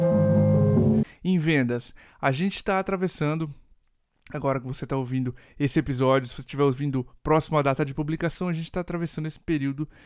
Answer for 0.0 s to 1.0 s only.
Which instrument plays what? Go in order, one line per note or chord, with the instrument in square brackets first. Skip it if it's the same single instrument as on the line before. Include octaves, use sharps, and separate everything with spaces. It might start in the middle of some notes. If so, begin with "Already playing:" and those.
Already playing: [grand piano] E3 C5
G#1
G#1
C#3
D2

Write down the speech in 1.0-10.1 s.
em vendas. A gente está atravessando Agora que você está ouvindo esse episódio, se você estiver ouvindo próximo à data de publicação, a gente está atravessando esse período